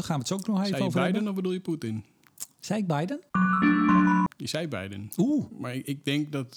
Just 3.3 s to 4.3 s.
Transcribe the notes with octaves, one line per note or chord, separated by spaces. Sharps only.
F#3 D6
E6
A3 D4
F#3 C6
B5